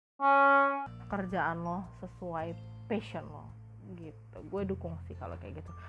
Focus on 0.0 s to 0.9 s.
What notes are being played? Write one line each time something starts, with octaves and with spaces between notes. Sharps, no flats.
C#4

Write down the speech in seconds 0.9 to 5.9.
kerjaan lo sesuai passion lo. Gitu gue dukung sih kalau kayak gitu.